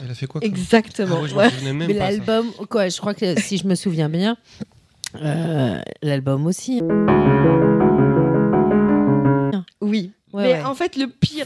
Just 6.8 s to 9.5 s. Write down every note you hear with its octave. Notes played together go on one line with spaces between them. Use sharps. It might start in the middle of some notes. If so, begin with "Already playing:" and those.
Already playing: E3
G#3
D2
C#3
E3
G#3
D2
C#3
E3
G#3
D2
G#3
D4
C#3
C#3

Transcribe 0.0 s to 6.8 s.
Elle a fait quoi Exactement. Ah ouais, je Ouais. me souvenais même Mais l'album, quoi, je crois que si je me souviens bien, euh, l'album aussi.